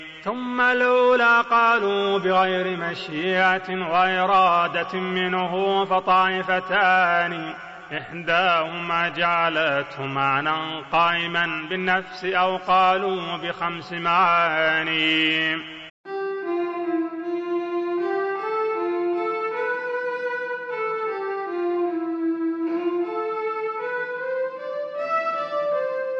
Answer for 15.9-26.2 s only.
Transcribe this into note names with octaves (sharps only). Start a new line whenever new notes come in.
G4
F4
E4
F4
G4
A4
F4
A4
B4
A4
G4
F4
E4
F4
A4
B4
C5
D5
E5
D5
C5